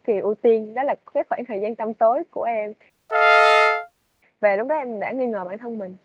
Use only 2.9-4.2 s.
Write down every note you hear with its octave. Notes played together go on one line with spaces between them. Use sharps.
A4 D#5 F5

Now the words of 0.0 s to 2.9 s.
kỳ ưu tiên, đó là cái khoảng thời gian tăm tối của em.